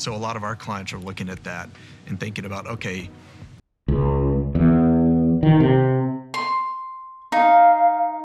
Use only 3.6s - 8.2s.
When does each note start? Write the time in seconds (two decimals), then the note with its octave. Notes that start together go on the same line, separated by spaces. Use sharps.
3.88 C#2
4.55 E2
5.43 D#3
5.60 C3
6.34 C6
7.32 D#4 F5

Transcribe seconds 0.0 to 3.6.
So a lot of our clients are looking at that and thinking about, okay,